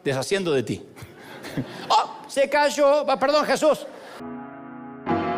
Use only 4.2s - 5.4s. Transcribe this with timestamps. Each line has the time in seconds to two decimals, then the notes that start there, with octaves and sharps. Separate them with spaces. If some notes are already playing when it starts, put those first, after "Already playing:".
Already playing: E2 C#3 E3
5.06 F#2 E3 A#3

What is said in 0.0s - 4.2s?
deshaciendo de ti. ¡Oh! Se cayó. Perdón, Jesús.